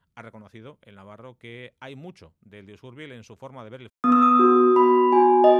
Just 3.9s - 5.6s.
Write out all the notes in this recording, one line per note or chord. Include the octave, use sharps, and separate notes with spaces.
B3 D#6
E6
D#6
F#4
B3 B5
F#4 G#5
D#5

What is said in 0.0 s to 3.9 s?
Ha reconocido el Navarro que hay mucho del Disurbil en su forma de ver el